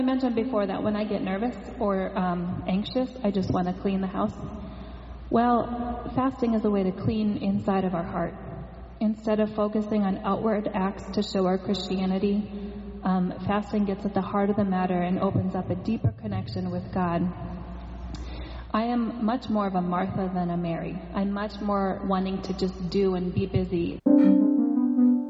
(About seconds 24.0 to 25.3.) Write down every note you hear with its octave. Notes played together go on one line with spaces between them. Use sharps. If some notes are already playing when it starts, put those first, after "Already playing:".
G#3 C4 D4
G3
G#3
A#3
B3
B3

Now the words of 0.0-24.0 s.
mentioned before that when I get nervous or um, anxious, I just want to clean the house. Well, fasting is a way to clean inside of our heart. Instead of focusing on outward acts to show our Christianity, um, fasting gets at the heart of the matter and opens up a deeper connection with God. I am much more of a Martha than a Mary. I'm much more wanting to just do and be busy